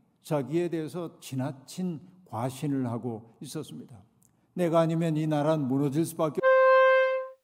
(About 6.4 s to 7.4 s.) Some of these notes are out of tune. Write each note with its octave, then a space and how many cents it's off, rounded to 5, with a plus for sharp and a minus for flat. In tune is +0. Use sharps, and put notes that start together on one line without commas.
C5 +0